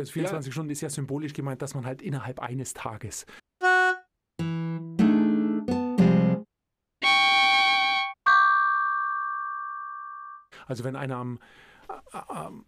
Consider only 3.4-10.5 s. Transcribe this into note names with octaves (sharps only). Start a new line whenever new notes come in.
F#4
E3
A3 D4 D#4 G#4
B3 A5
C3 F3 G3 G#3 C4
G5 C#6
C#6 D6 G6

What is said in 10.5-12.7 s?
Also wenn einer am, äh, äh,